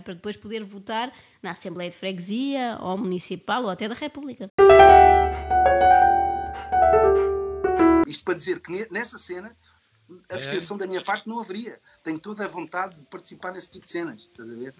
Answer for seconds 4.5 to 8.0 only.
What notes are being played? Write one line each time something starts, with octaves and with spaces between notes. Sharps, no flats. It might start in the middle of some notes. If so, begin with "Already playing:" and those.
G4
E5
G5
F#5
F#5
C#5
F#5
G5
G5
F#5
E5
A4
G4
F#4
E4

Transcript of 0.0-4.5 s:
Para depois poder votar na Assembleia de Freguesia, ou municipal, ou até da República.